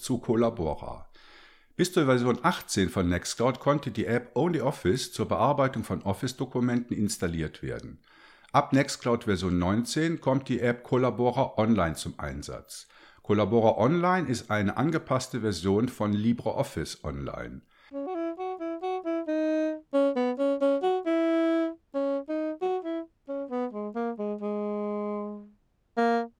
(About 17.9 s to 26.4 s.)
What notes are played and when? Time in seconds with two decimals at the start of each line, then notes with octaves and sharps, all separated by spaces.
17.93 C#4
18.06 F#4
18.15 E4
18.38 F#4
18.60 E4
18.82 F#4
19.05 E4
19.28 D#4
19.94 C#4
20.16 B3
20.39 C#4
20.61 C#4
20.83 F#4
21.06 E4
21.94 C#4
22.28 D#4
22.62 F#4
22.84 E4
23.28 C#4
23.51 B3
23.73 G#3
23.95 A#3
24.19 G#3
24.41 G#3
25.97 A#3